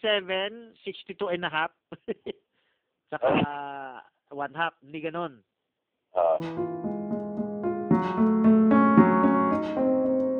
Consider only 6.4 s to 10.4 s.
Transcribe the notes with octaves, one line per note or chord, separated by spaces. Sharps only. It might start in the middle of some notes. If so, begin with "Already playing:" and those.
Already playing: E3
F4
G#3
G#3
G#3
F4
F#3
A3
A3
C#4
F#3
C#4
D#4
C4
C4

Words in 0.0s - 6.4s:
7, 62 and a half. tsaka 1 half. Hindi ganun. Oo,